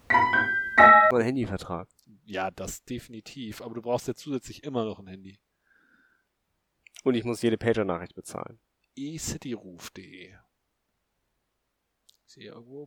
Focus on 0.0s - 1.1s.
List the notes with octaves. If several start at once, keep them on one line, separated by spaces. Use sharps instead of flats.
B5 B6
G6
D#5 G#5 E6 A#6 B6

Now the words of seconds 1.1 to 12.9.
mein Handyvertrag. Ja, das definitiv. Aber du brauchst ja zusätzlich immer noch ein Handy. Und ich muss jede Pager-Nachricht bezahlen. eCityruf.de. Ich sehe irgendwo